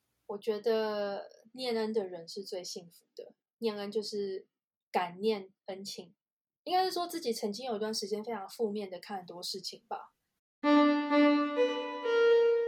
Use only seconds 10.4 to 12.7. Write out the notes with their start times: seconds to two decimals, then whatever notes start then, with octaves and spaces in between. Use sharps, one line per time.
10.64 D4
11.11 D4
11.57 B4
12.04 A#4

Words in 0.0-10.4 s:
我觉得念恩的人是最幸福的。念恩就是感念恩情，应该是说自己曾经有一段时间非常负面的看很多事情吧，